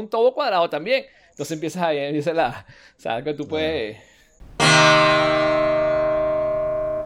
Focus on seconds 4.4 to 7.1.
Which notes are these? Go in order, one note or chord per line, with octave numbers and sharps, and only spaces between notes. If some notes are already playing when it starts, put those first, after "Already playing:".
C3 D#3 A#3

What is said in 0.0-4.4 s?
un tobo cuadrado también. Entonces empiezas ahí, empieza la. O sea, que tú puedes.